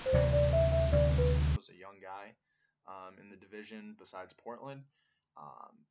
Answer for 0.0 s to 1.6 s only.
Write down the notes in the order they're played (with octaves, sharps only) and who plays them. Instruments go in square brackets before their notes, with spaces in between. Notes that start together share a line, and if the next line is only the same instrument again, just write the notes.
[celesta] C5
[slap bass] D2 C3 E3 [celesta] D5
[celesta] D5
E5
E5
[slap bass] D2 C3 E3 [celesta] D5
[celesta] B4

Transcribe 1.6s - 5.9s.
as a young guy um, in the division besides Portland. Um,